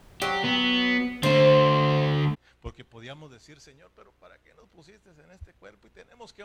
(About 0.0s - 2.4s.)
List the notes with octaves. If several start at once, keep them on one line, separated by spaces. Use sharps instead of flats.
F#3 G4
B3
D3 A3 C5